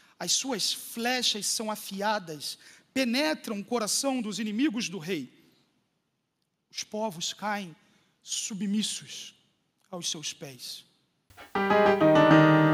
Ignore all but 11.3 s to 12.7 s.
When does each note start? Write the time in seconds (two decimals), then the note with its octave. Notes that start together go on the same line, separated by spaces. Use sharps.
11.55 G3 G4
11.70 G#3 G#4
11.85 G3 G4
12.01 D#3 D#4
12.15 D3 D4
12.31 D#3 D#4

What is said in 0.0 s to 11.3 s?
As suas flechas são afiadas, penetram o coração dos inimigos do rei. Os povos caem submissos aos seus pés.